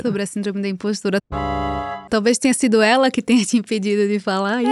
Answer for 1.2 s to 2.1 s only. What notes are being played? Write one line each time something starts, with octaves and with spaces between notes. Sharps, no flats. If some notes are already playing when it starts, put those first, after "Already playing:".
C#2 G2 G#4 C#5 E5 F5 B5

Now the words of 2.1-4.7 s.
Talvez tenha sido ela que tenha te impedido de falar isso.